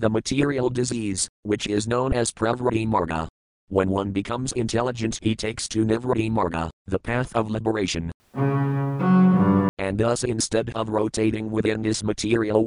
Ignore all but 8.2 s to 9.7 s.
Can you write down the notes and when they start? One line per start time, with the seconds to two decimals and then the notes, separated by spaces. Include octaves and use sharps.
8.37 C#3
8.98 F#3
9.35 G2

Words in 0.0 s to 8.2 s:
the material disease, which is known as Pravrati Marga. When one becomes intelligent, he takes to Nivrati Marga, the path of liberation,